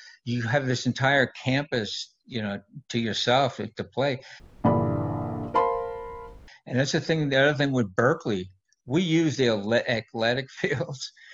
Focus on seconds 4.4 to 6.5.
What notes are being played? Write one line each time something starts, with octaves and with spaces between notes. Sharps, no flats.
A#1 G2 D3 E3 D5 B5
A#4 C5 F5 A5 B5 C6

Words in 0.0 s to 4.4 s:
you have this entire campus, you know, to yourself to play.